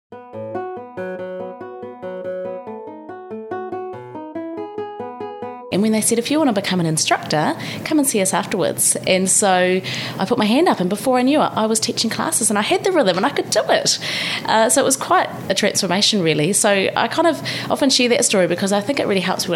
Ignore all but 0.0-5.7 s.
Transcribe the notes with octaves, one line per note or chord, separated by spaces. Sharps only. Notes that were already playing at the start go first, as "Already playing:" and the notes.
B3
A2
F#4
B3
F#3
F#3
B3
F#4
B3
F#3
F#3
B3
A3
D#4
F#4
A3
F#4
F#4
B2
D#4
E4
G#4
G#4
B3
G#4
B3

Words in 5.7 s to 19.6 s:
And when they said, if you want to become an instructor, come and see us afterwards. And so I put my hand up, and before I knew it, I was teaching classes and I had the rhythm and I could do it. Uh, so it was quite a transformation, really. So I kind of often share that story because I think it really helps people